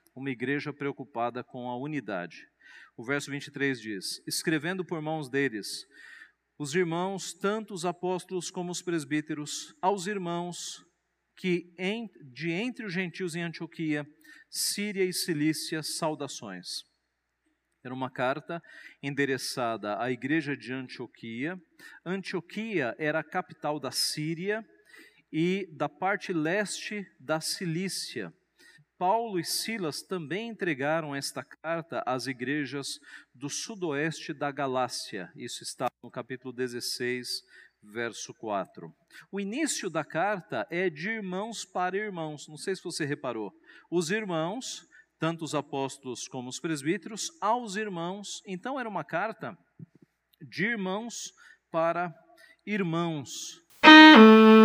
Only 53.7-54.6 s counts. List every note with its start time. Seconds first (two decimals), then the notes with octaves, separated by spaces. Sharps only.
53.84 D#4
54.16 A3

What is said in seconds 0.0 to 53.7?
Uma igreja preocupada com a unidade. O verso 23 diz: Escrevendo por mãos deles, os irmãos, tanto os apóstolos como os presbíteros, aos irmãos que de entre os gentios em Antioquia, Síria e Cilícia, saudações. Era uma carta endereçada à igreja de Antioquia. Antioquia era a capital da Síria e da parte leste da Cilícia. Paulo e Silas também entregaram esta carta às igrejas do sudoeste da Galácia. Isso está no capítulo 16, verso 4. O início da carta é de irmãos para irmãos. Não sei se você reparou. Os irmãos, tanto os apóstolos como os presbíteros, aos irmãos. Então era uma carta de irmãos para irmãos.